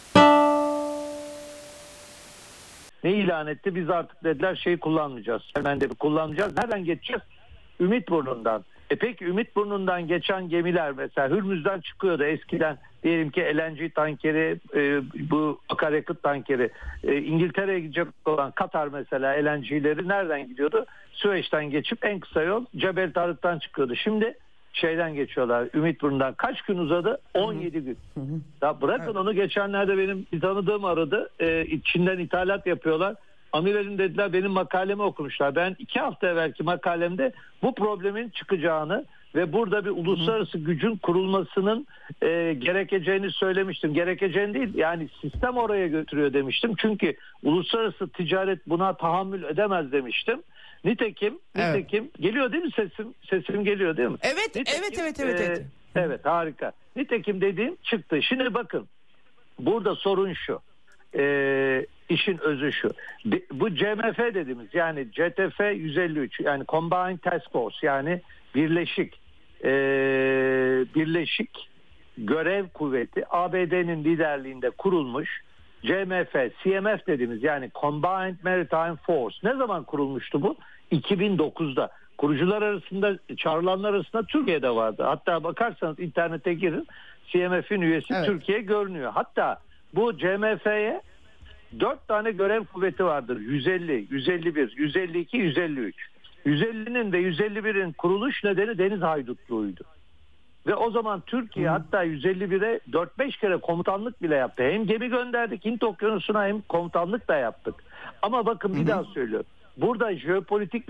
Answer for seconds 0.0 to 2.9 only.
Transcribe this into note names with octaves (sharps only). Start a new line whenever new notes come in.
D4 E5